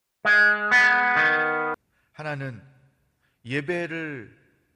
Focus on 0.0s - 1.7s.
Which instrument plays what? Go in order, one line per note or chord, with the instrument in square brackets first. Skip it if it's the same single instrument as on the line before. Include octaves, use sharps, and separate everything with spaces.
[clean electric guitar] G#3
B3
D#3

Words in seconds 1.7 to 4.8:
하나는 예배를